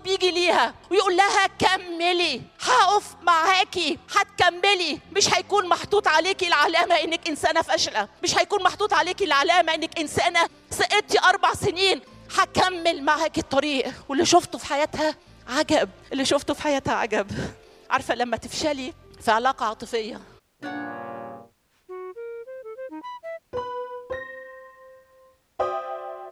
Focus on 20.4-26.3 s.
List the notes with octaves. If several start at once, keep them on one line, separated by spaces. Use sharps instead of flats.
G2 A#2 C#3 D4 C#5 F#5
F#4
A#4
C5
A4
C5
D#4
B5
E5
B4 B5
C5 A#6
F#4 C5 D5 E5 G5 D#6